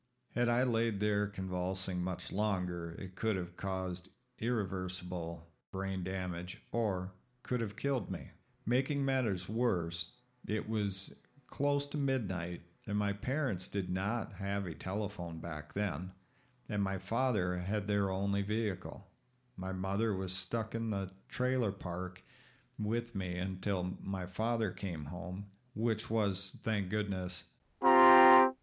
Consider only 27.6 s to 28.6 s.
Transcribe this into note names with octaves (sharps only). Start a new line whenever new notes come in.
C4 F4 G4 A#5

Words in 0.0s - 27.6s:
Had I laid there convulsing much longer, it could have caused irreversible brain damage or could have killed me. Making matters worse, it was close to midnight, and my parents did not have a telephone back then, and my father had their only vehicle. My mother was stuck in the trailer park with me until my father came home, which was, thank goodness,